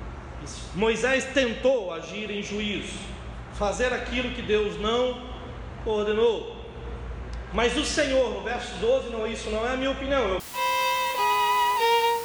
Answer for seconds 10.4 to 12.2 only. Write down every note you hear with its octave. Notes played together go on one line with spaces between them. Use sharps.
C5 B5
G#4 B5
A#4 A#5